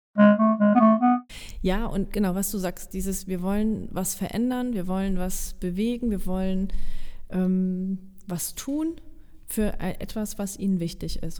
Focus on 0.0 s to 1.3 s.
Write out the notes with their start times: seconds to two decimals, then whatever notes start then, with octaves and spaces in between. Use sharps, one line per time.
0.18 G#3
0.38 A3
0.60 G#3
0.75 B3
0.80 A3
1.00 B3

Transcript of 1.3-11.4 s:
Ja, und genau, was du sagst, dieses, wir wollen was verändern, wir wollen was bewegen, wir wollen ähm, was tun für e- etwas, was ihnen wichtig ist.